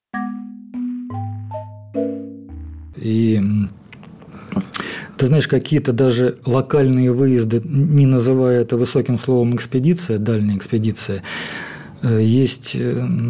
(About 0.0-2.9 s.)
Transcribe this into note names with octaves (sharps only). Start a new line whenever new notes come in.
G#3 B3 F#5 D6 G#6 A#6
B3
G#2 G5
D#5 A5
A3 C#4 A#4 B4 D5 E5
D#2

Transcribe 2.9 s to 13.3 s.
И ты знаешь, какие-то даже локальные выезды, не называя это высоким словом экспедиция, дальняя экспедиция, э, есть э,